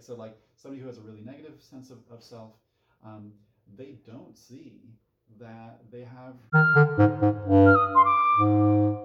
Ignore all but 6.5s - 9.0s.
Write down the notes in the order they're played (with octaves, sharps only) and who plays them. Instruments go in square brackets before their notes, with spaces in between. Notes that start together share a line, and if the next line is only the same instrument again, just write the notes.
[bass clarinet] D#3 [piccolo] F6
[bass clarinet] D3
G#2
G#2
G2
[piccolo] F6
D#6
C6
D6
[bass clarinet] G#2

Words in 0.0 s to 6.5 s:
So like somebody who has a really negative sense of, of self, um, they don't see that they have